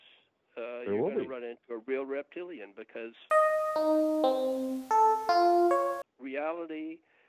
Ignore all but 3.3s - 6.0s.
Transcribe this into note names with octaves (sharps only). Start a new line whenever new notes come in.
D#5
D#4
C4
A4
F4
C#5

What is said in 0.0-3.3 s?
uh, you're going to run into a real reptilian because